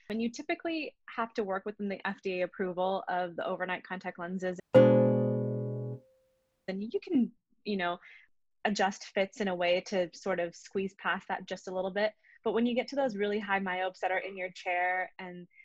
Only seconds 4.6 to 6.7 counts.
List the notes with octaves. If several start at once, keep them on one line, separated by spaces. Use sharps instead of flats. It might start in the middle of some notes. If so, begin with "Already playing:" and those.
B2 G#3 D4 C5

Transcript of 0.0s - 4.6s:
And you typically have to work within the FDA approval of the overnight contact lenses,